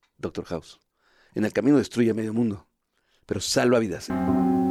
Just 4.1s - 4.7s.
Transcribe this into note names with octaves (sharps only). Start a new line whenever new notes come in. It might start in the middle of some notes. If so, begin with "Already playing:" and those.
Already playing: F#2 F#3 C4
F#2 F#3 C4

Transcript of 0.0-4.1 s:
Doctor House. En el camino destruye a medio mundo, pero salva vidas.